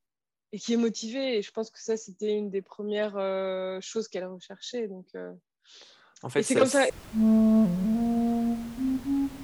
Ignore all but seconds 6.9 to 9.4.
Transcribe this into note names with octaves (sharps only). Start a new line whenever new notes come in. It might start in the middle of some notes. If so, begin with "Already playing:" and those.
A3
F3
F#3
A3
A#3
C4
C#4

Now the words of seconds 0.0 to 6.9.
et qui est motivée. Et je pense que ça c'était une des premières choses qu'elle recherchait. Donc en fait c'est comme ça.